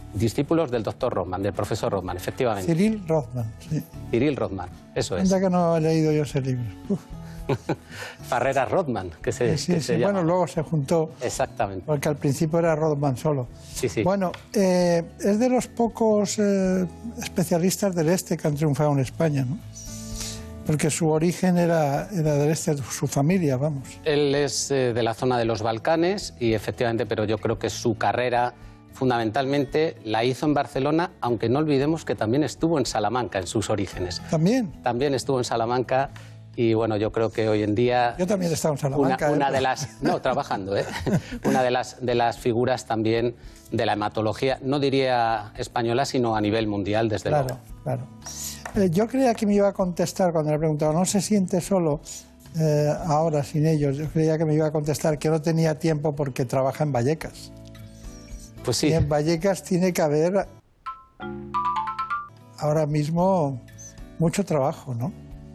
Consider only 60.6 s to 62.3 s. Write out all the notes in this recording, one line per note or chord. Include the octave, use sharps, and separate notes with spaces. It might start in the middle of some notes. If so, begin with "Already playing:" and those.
C6 E6
D2 C3 G#3 D4 F4
B5 D6
B5 D6
A5 C6
C6 E6
C6 E6
D6 F6